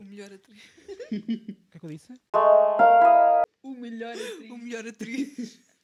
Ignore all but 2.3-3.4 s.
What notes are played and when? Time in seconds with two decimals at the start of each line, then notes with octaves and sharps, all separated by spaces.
2.34 G#3 A3
2.79 A#4 F5
3.01 E4 D#5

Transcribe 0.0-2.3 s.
O O melhor atriz. que é que eu disse?